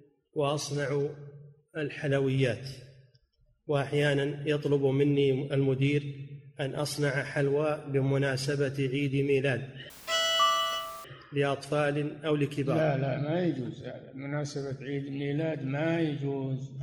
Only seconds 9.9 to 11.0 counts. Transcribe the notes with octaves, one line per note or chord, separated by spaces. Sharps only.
E5 F#6
D6